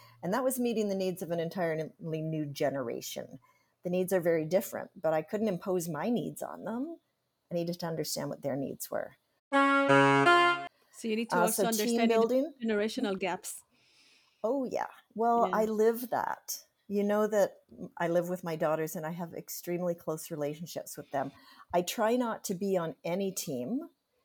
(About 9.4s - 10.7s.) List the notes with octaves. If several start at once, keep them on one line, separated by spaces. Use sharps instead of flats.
C#4
C#3
F4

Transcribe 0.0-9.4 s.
and that was meeting the needs of an entirely new generation. The needs are very different, but I couldn't impose my needs on them. I needed to understand what their needs were.